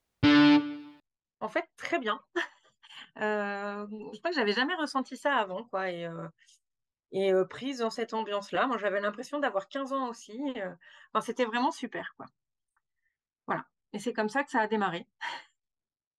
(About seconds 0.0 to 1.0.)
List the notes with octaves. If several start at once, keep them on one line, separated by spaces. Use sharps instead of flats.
D3